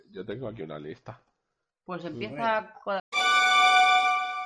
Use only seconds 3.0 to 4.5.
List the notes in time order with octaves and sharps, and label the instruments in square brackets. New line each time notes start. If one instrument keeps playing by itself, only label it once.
[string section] F#5 D6